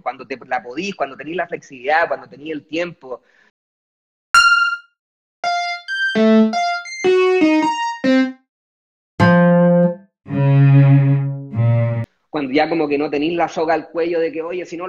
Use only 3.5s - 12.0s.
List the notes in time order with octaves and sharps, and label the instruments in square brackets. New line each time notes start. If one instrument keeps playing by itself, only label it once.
[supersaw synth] F6
[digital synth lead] F5
G6
A3
F5
C7
F#4
D#4
A#5
C4
[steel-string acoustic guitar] F3
[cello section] C#3
A#2